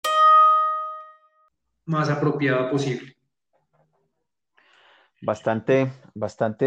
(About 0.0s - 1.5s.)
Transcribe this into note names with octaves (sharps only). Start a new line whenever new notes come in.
D#5